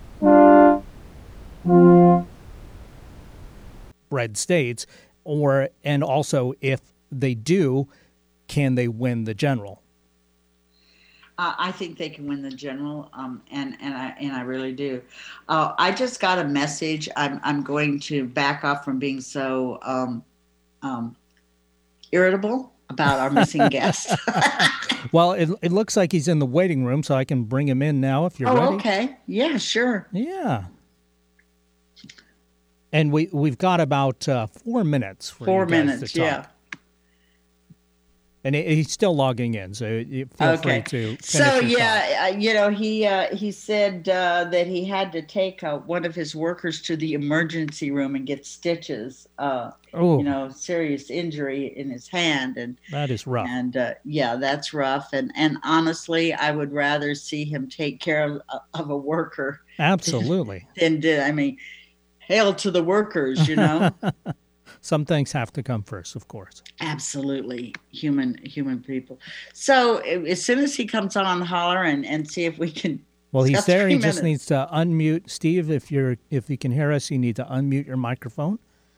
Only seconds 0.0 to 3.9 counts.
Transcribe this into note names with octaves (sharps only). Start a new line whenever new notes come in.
G3 D4 F4
F3 C4 F4